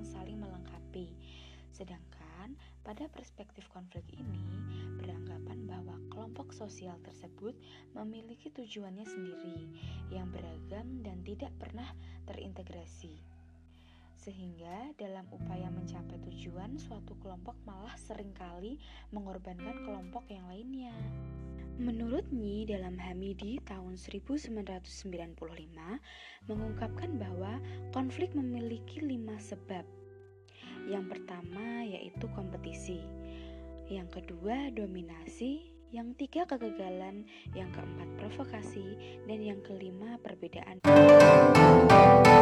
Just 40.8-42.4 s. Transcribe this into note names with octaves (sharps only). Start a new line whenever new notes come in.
G2 D3 G3 B3
C5
D5
C3 G3 B3 C5
E2 C3 F3 A4
B2 G3 B3 G4
G3 B3 A4